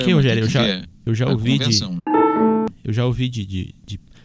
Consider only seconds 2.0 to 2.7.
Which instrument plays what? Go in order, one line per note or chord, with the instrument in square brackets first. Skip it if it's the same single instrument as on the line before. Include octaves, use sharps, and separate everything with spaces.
[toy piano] D#4
[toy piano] E4 [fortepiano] A4
[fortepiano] A3